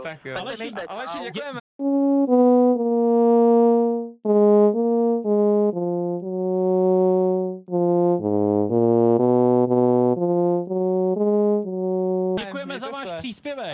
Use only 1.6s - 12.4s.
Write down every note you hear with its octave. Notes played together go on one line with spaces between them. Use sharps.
C#4
B3
A#3
G#3
A#3
G#3
F3
F#3
F3
G#2
A#2
B2
B2
F3
F#3
G#3
F#3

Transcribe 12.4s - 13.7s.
Děkujeme za váš se. příspěvek.